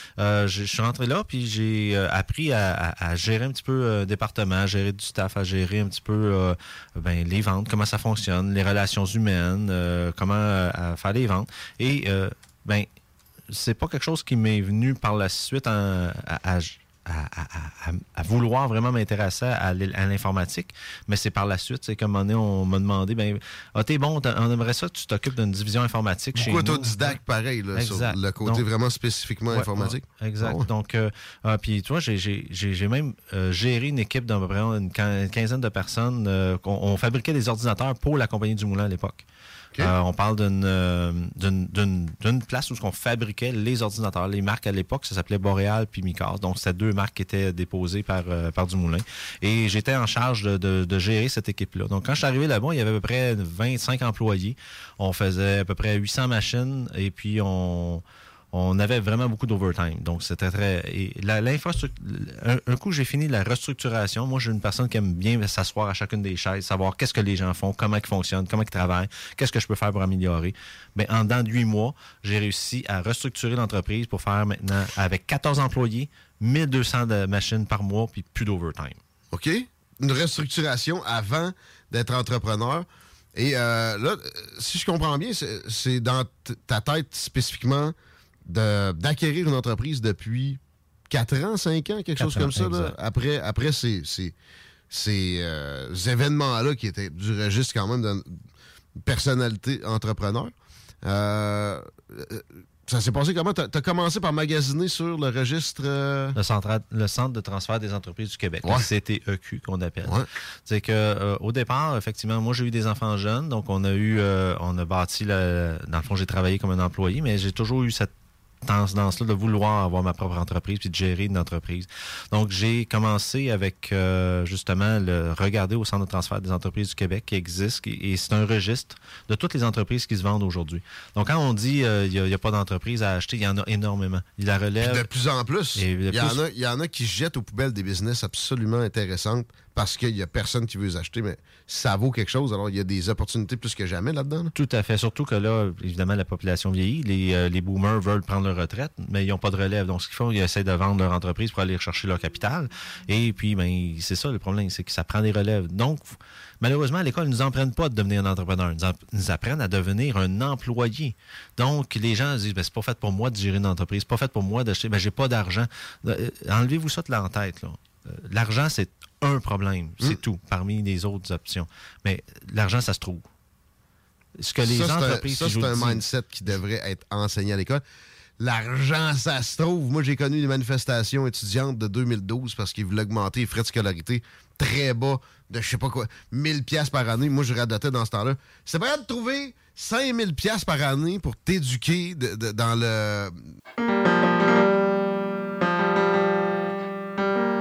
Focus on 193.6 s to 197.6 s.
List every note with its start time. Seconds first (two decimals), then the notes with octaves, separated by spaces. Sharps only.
193.78 A#3
193.88 G3
194.05 F3
194.23 F3
194.40 G3
194.48 A#3
194.56 G3
195.61 F3
195.79 G3
195.96 G3
196.14 G3
197.18 G3
197.35 A#3